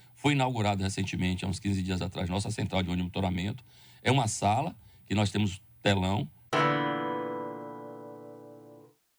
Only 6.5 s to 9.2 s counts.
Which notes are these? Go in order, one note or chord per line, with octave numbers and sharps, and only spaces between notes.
A#2 D3 E3 B3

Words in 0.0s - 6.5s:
Foi inaugurado recentemente, há uns 15 dias atrás, nossa central de monitoramento. É uma sala que nós temos telão